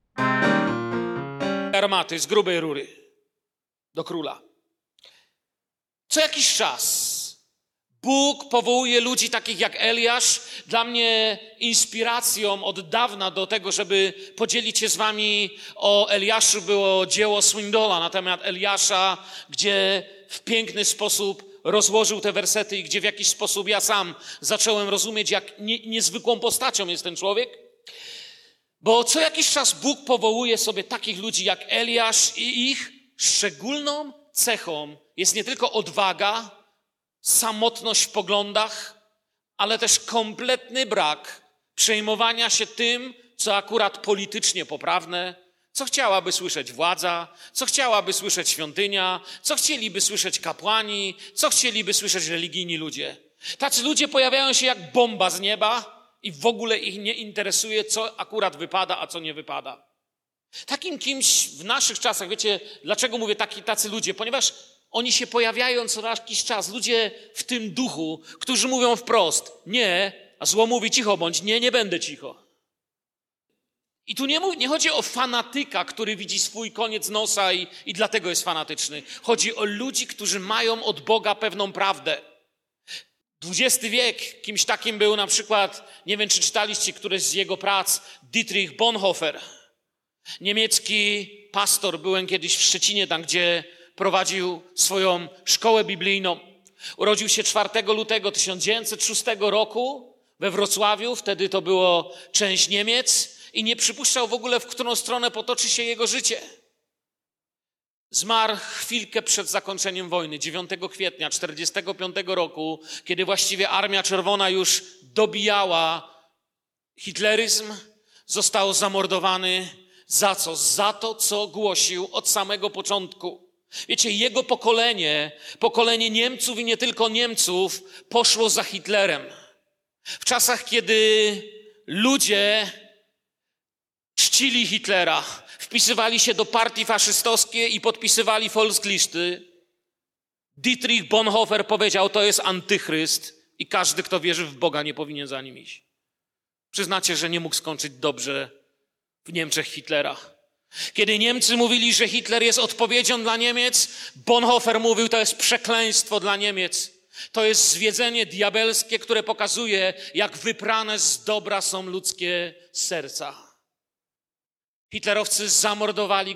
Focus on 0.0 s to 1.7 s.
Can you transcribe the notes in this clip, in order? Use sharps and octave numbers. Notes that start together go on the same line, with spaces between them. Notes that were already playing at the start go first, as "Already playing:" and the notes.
C3 G#3 C4
D#3 G3 A#3 C#4
A#2
F3 A#3
C#3
G3 C#4